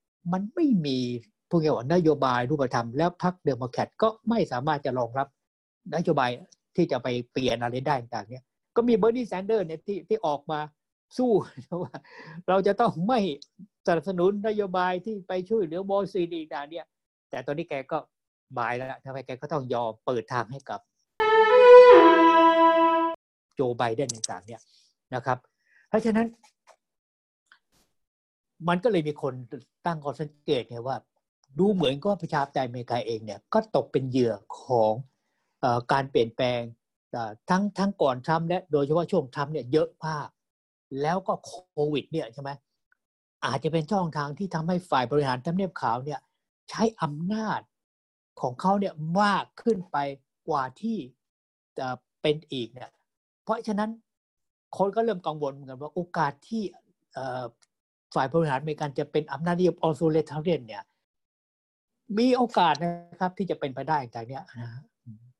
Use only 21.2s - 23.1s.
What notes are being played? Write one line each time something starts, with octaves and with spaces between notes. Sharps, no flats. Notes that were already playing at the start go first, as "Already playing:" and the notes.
Already playing: A4
B4
E4